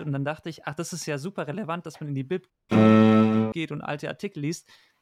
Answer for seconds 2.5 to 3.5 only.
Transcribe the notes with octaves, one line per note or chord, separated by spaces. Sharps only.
A2